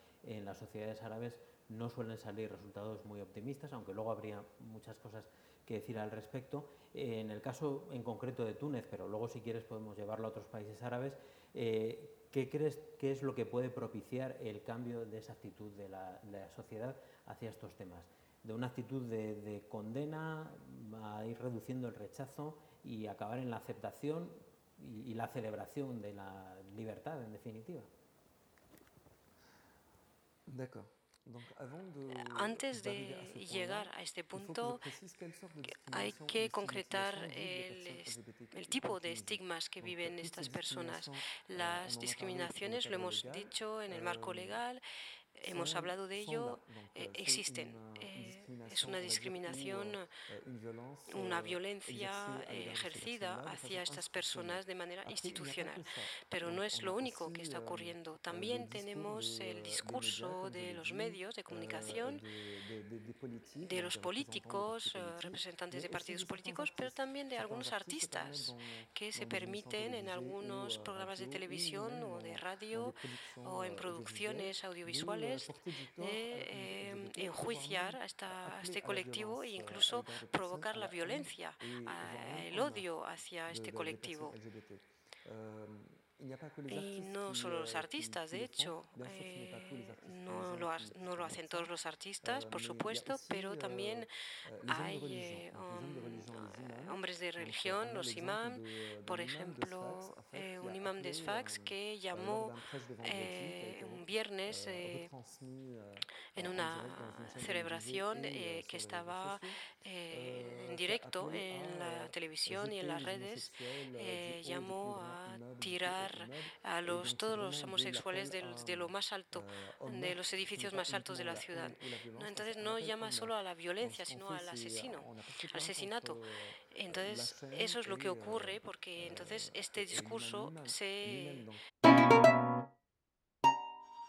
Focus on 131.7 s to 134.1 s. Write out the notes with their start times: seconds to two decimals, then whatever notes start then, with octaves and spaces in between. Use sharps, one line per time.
131.84 B2 A#3 C#4 E4
131.98 E4
132.10 A#4
132.24 E5
133.44 A#5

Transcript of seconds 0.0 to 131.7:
en las sociedades árabes no suelen salir resultados muy optimistas, aunque luego habría muchas cosas que decir al respecto. en el caso en concreto de Túnez, pero luego si quieres podemos llevarlo a otros países árabes, eh, ¿qué crees que es lo que puede propiciar el cambio de esa actitud de la sociedad hacia estos temas? de una actitud de, condena a ir reduciendo el rechazo y acabar en la aceptación y, la celebración de la libertad, en definitiva. Antes de llegar a este punto, hay que concretar el, el, tipo de estigmas que viven estas personas. Las discriminaciones, lo hemos dicho en el marco legal, hemos hablado de ello, eh, existen. Eh, es una discriminación, una violencia eh, ejercida hacia estas personas de manera institucional. Pero no es lo único que está ocurriendo. También tenemos el discurso de los medios de comunicación, de los políticos, representantes de partidos políticos, pero también de algunos artistas que se permiten en algunos programas de televisión o de radio o en producciones audiovisuales de enjuiciar a, este colectivo e incluso provocar la violencia, el odio hacia este colectivo. Y no solo los artistas, de hecho, eh, no, lo, no, lo, hacen todos los artistas, por supuesto, pero también hay hombres de religión, los imam, por ejemplo, un imam de Sfax que llamó un viernes en una celebración que estaba en directo en la televisión y en las redes, llamó a tirar a los, todos los homosexuales de, lo más alto, de los edificios más altos de la ciudad. Entonces no llama solo a la violencia, sino al asesino, al asesinato. Entonces eso es lo que ocurre porque entonces este discurso se,